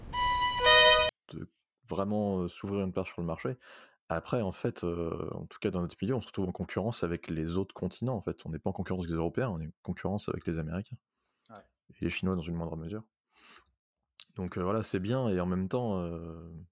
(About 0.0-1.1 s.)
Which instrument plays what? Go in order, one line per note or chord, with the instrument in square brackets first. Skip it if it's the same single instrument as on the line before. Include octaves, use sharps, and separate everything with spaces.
[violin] B5
B4 D#5